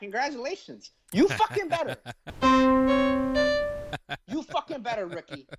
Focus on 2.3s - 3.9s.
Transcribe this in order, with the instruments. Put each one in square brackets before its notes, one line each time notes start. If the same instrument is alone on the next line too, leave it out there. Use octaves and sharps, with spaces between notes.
[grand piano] C4 [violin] C5
[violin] C#5
D5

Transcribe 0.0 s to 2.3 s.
Congratulations. You fucking better.